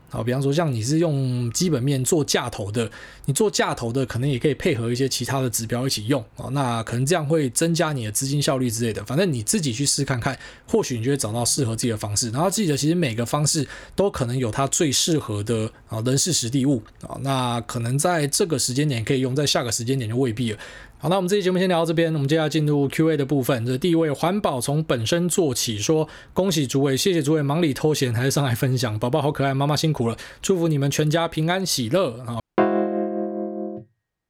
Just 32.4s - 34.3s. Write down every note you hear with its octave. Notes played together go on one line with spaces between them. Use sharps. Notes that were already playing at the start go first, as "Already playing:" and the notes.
G#3 E4 F#4 C5 D#5 F5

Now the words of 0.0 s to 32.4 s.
好，比方说像你是用基本面做价投的，你做价投的可能也可以配合一些其他的指标一起用啊，那可能这样会增加你的资金效率之类的。反正你自己去试看看，或许你就会找到适合自己的方式。然后记得，其实每个方式都可能有它最适合的啊人事实地物啊，那可能在这个时间点可以用，在下个时间点就未必了。好，那我们这期节目先聊到这边，我们接下来进入 Q&A 的部分。这第一位环保从本身做起说，恭喜诸位，谢谢诸位忙里偷闲还是上来分享，宝宝好可爱，妈妈辛苦了，祝福你们全家平安喜乐啊！